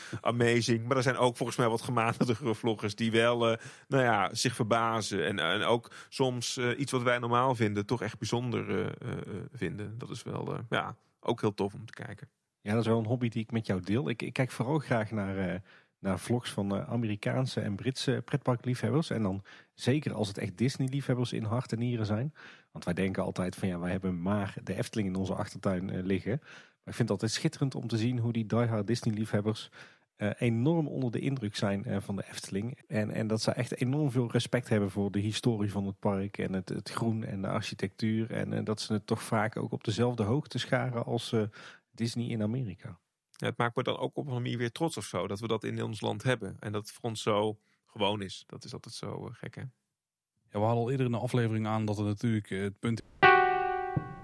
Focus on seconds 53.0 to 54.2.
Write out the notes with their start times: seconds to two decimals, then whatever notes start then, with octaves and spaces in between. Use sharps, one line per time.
53.23 F#4 G4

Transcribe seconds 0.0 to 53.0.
amazing. Maar er zijn ook volgens mij wat gematigdere vloggers die wel nou ja, zich verbazen. En, en ook soms iets wat wij normaal vinden toch echt bijzonder vinden. Dat is wel ja, ook heel tof om te kijken. Ja, dat is wel een hobby die ik met jou deel. Ik, ik kijk vooral graag naar naar vlogs van uh, Amerikaanse en Britse pretparkliefhebbers. En dan zeker als het echt Disney-liefhebbers in hart en nieren zijn. Want wij denken altijd van ja, wij hebben maar de Efteling in onze achtertuin uh, liggen. Maar ik vind het altijd schitterend om te zien hoe die diehard Disney-liefhebbers uh, enorm onder de indruk zijn van de Efteling. En, en dat ze echt enorm veel respect hebben voor de historie van het park en het, het groen en de architectuur. En dat ze het toch vaak ook op dezelfde hoogte scharen als Disney in Amerika het maakt me dan ook op een manier weer trots of zo. Dat we dat in ons land hebben. En dat het voor ons zo gewoon is. Dat is altijd zo uh, gek hè. Ja, we hadden al eerder in de aflevering aan dat het natuurlijk eh, het punt